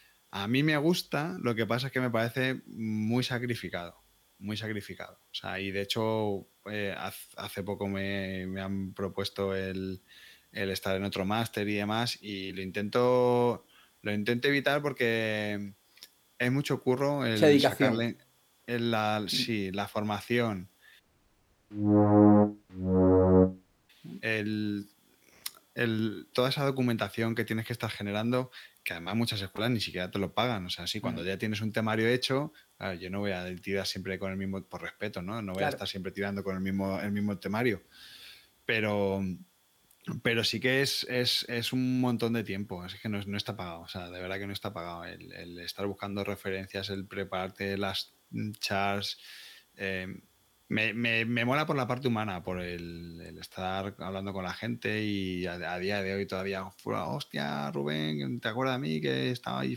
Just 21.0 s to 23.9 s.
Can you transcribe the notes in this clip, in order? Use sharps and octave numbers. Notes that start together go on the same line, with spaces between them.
G#2
F#2